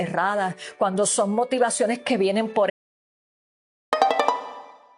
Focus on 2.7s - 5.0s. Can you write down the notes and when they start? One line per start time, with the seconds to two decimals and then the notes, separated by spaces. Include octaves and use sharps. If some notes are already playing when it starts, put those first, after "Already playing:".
3.93 D#5
4.02 G5
4.11 E5
4.19 D5
4.28 B5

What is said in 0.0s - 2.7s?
erradas, cuando son motivaciones que vienen por